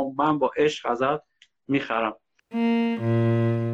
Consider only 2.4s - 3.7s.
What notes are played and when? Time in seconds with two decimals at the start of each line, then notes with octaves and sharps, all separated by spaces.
2.54 A#3
3.01 A#2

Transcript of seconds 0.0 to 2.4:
من با عشق ازت می‌خرم.